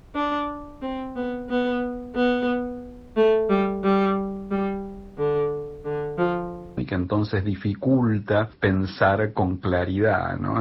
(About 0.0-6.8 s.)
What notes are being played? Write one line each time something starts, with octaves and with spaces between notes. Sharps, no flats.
D4
C4
B3
B3
B3
A3
G3
G3
G3
D3
D3
F3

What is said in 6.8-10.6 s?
Y que entonces dificulta pensar con claridad, ¿no?